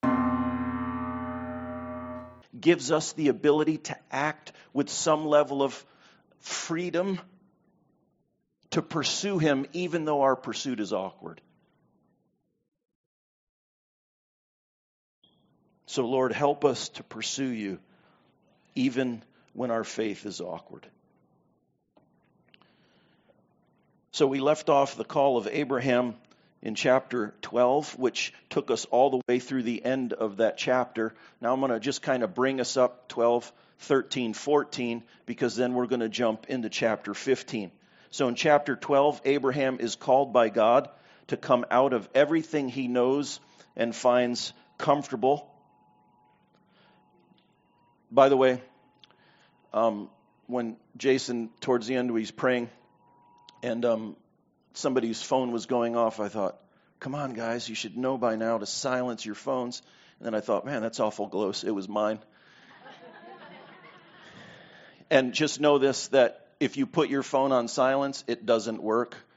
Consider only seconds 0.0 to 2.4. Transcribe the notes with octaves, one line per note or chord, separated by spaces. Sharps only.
F2 B2 C6